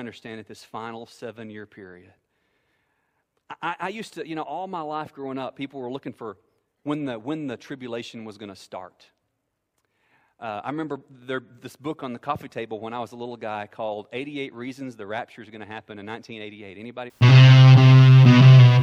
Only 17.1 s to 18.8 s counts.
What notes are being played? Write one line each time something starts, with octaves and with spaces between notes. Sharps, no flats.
B2
C3
C3
B2
C3
B2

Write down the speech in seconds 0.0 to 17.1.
understand it, this final seven year period. I, I used to, you know, all my life growing up, people were looking for when the, when the tribulation was going to start. Uh, I remember there, this book on the coffee table when I was a little guy called 88 Reasons the Rapture is Going to Happen in 1988. Anybody